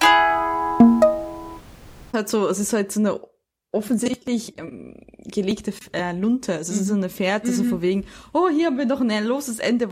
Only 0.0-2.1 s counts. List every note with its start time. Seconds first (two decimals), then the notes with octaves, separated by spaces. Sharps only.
0.01 E4 G#4 F#5
0.80 A#3
1.02 D#5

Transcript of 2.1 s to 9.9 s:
halt so, es ist halt so eine offensichtlich ähm, gelegte äh, Lunte. Also es ist so eine Fährte, mhm. so von wegen, oh, hier haben wir noch ein loses Ende,